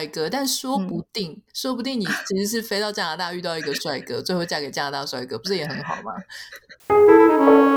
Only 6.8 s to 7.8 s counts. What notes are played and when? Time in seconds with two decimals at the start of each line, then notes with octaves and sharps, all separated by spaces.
6.90 G#4
7.08 E4 A4
7.18 E4
7.28 D#4
7.37 C#4
7.47 A4 C#5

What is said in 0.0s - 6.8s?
帅哥，但说不定，嗯、说不定你其实是飞到加拿大遇到一个帅哥，最后嫁给加拿大帅哥，不是也很好吗？